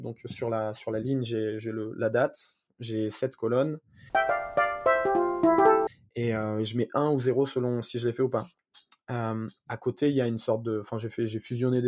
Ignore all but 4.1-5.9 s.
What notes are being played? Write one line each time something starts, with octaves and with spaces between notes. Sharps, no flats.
E5 G5
D5 F5
D5 F5
C5 E5
G4
F4
E4
G4
A4